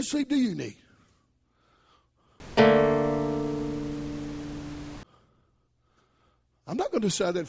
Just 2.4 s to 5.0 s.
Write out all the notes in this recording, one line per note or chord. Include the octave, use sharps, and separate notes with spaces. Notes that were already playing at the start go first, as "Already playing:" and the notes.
D3 A3 A#3